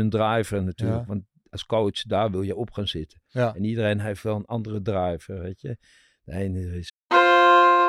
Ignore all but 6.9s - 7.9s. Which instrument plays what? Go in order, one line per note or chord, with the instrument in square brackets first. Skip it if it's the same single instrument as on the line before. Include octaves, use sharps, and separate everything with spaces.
[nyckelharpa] F4 C5